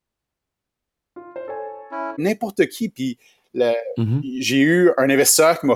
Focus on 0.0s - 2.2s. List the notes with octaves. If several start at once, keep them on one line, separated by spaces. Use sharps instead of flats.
F4
C5
A4 C#5 G#5
C#4 E4